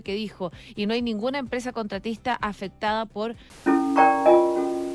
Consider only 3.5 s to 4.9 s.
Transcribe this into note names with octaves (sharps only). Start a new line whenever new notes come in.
C#4 E4 A4
A#4 D5 G5 A#5 C#6
F4 A#4 D#5 G#5
C#4 F#4 A4